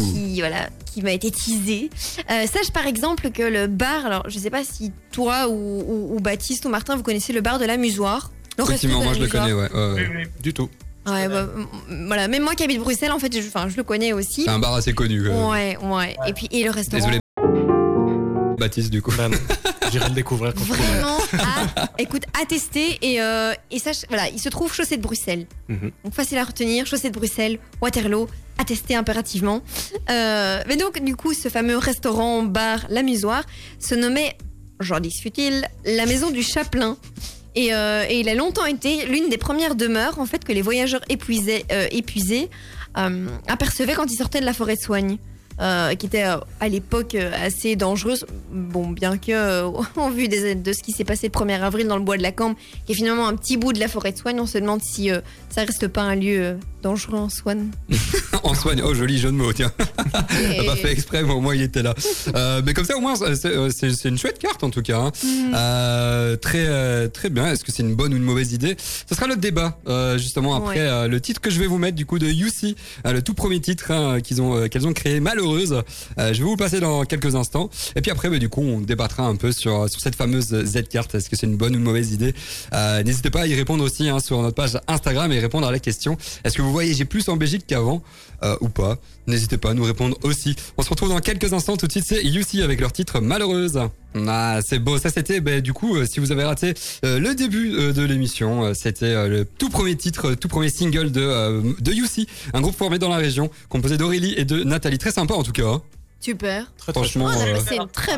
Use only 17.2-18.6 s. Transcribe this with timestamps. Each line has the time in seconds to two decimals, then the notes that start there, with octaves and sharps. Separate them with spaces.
17.37 G#4
17.42 F2 D3 G3 G4 A4
17.68 F4 G4
17.95 A#2 F#3 A#3
18.35 F#4